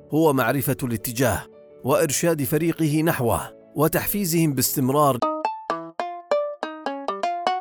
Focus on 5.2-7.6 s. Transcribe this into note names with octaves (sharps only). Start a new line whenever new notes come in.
D#4
A5
E3
F4
D5
D#4
C#4
G3
F4
F#4